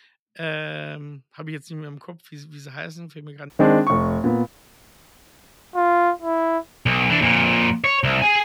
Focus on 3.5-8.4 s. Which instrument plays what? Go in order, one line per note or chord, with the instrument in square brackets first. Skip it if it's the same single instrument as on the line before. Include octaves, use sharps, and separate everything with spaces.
[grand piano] D#3 G#3 C4 D4
F1 C#6
A#2 B3
[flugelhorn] F4
E4
[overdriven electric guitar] B1
E3 D4
F2 A#2
C#5
C2
G#4 G#5